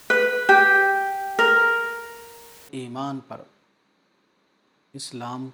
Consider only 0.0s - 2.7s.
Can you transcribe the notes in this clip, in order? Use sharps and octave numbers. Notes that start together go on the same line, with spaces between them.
B4
G4
A#4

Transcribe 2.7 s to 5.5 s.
ایمان پر اسلام